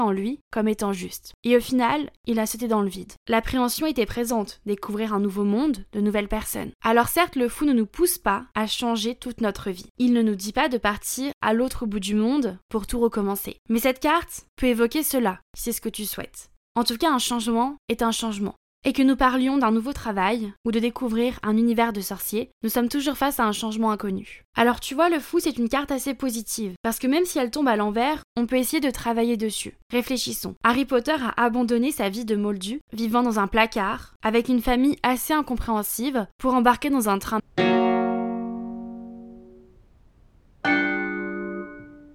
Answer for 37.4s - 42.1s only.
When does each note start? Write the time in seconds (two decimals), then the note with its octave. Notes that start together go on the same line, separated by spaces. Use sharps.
37.58 F#3 A#3
40.65 G3 D4 F4 G#4 G5 F#6 C#7